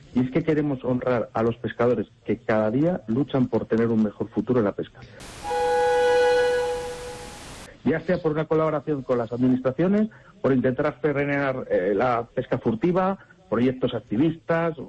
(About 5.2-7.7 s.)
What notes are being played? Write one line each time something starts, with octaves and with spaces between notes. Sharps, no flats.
B4 G#5